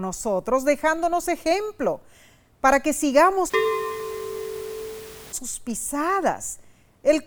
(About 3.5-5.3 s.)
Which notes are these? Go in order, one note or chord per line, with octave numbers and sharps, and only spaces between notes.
G4 A4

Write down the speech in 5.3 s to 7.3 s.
sus pisadas, el